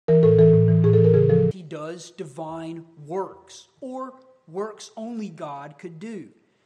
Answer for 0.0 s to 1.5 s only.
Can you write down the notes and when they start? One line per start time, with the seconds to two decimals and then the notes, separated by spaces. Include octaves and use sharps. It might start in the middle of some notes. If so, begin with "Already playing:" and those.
0.08 E3 A#4
0.23 A2 A4
0.39 E3 A4
0.54 A2
0.68 E3
0.84 A2 G#4
0.93 A4
0.99 E3
1.04 A#4
1.14 C#3 G#4
1.29 F3 A4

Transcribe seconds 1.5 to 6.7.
he does divine works, or works only God could do.